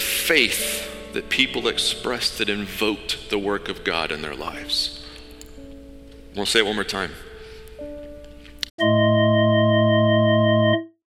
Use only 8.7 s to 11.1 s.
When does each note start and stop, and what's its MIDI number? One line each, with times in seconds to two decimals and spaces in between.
8.80 10.73 45
8.80 10.73 57
8.80 10.73 75
8.80 10.73 84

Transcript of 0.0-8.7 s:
faith that people expressed that invoked the work of God in their lives. We'll say it one more time. It